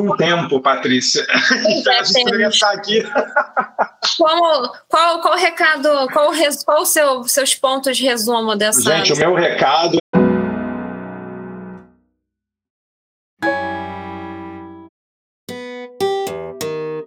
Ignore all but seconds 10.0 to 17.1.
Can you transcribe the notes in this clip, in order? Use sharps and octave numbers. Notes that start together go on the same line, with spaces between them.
B1 F#2 G#3 F#4 B4
F#2 G3 E4 C#5 G#5 G#6
B3
G4
E2
D#3